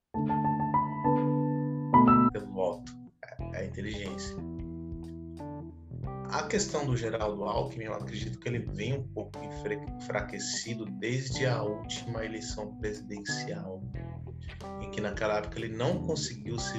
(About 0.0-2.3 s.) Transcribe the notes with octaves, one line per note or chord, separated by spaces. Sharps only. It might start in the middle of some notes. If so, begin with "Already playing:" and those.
D3 A3 A5
A5
A5
A5
B5
D3 B3 A5
B2 A3 B5
E6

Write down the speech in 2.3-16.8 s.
ter voto, é, é inteligência. A questão do Geraldo Alckmin, eu acredito que ele vem um pouco enfraquecido desde a última eleição presidencial, em que naquela época ele não conseguiu se